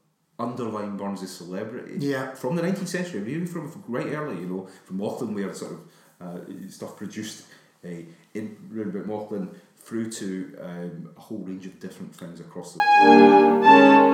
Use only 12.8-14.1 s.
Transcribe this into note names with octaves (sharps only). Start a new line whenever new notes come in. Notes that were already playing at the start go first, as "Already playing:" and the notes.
Already playing: G#5
D#3 G3 A#3 D4
D#3 G#3 C#4 A5